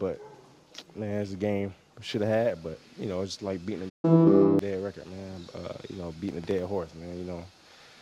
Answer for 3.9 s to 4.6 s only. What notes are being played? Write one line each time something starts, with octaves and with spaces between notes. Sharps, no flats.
E3
G2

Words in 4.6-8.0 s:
dead record, man. Uh, you know, beating a dead horse, man. You know,